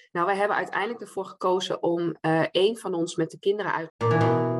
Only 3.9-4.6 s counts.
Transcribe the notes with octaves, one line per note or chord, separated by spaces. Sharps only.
A#2
E3
B2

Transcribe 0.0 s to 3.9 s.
nou wij hebben uiteindelijk ervoor gekozen om uh, één van ons met de kinderen uit